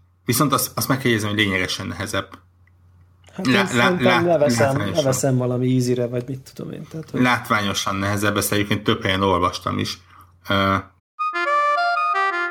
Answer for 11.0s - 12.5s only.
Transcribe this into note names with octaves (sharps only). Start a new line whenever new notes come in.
D#6
F4
D5
F5
D#6
G4
F4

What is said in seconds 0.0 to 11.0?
viszont azt, azt meg kell jegyezni, hogy lényegesen nehezebb. Hát Lá- lá, lá- leveszem, leveszem valami easy vagy mit tudom én. Tehát, hogy, Látványosan nehezebb, ezt egyébként több helyen olvastam is. Uh,